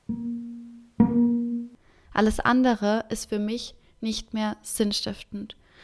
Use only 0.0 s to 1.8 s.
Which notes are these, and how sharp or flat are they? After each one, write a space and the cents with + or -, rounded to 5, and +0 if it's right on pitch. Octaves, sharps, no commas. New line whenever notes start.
A#3 +20
A#3 +30